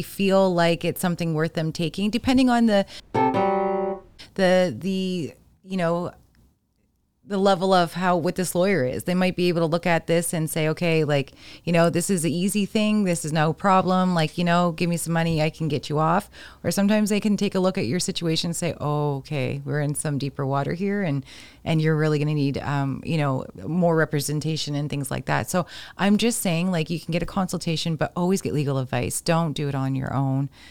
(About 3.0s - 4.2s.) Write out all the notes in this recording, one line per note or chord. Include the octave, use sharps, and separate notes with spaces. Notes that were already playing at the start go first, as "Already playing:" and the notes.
C3 A4
F#3 G3